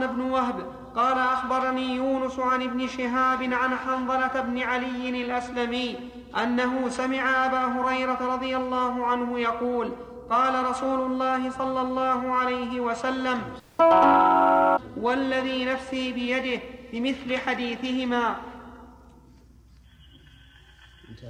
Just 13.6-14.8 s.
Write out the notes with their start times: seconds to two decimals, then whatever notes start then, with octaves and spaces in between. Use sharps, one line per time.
13.79 E4
13.91 F#3
14.02 C#4